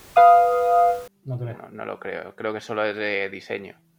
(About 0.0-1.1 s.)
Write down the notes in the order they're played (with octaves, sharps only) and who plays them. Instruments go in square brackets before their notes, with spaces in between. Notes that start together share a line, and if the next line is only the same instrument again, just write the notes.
[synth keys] B4 F5 D#6